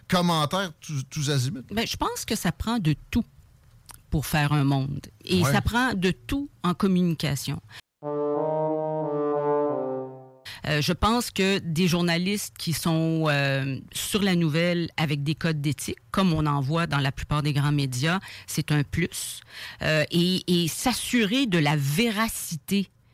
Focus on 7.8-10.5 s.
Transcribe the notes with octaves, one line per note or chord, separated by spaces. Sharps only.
D3
D#3
D#3
D3
D3
C3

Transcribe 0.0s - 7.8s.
commentaire tous, tous azimuts. Ben, je pense que ça prend de tout pour faire un monde. Et Ouais. ça prend de tout en communication.